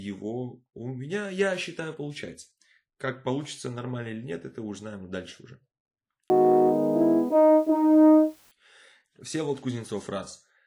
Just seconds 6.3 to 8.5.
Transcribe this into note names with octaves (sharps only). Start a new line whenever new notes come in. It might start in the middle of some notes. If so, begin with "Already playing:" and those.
Already playing: D#3 G#3 B3 D#4 F#4
E4
D#4
D#4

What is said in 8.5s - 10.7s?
Всеволод Кузнецов раз.